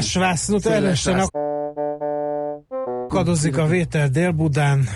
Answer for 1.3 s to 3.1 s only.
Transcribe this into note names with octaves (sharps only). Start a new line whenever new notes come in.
D3
D3
D3
C4
B2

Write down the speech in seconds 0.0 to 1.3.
Széles ellesen vásznut.